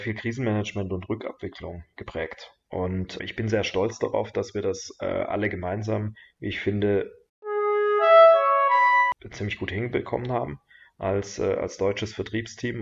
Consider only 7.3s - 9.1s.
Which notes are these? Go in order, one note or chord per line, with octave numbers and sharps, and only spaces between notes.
G#4
E5
C#5
B5